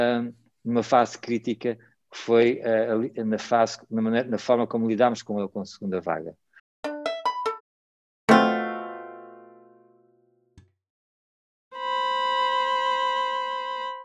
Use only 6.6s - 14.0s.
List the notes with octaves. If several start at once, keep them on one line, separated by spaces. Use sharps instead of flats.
D4
E5
B5
A4
B2 A3 C4 F4
C5 B5